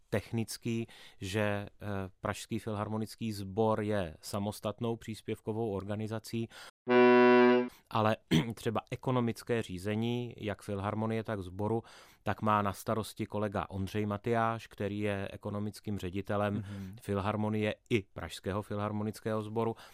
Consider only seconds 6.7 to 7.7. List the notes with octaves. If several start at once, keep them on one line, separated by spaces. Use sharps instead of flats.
B2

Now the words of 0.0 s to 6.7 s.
technický, že eh, Pražský filharmonický sbor je samostatnou příspěvkovou organizací,